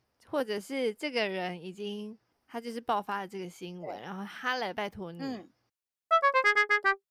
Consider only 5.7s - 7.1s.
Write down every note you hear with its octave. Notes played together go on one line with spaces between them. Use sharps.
E5
C#5
C5
G#4
G#4
G#4
G4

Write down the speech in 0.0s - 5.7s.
或者是这个人已经他就是爆发了这个新闻，然后他来拜托你，嗯、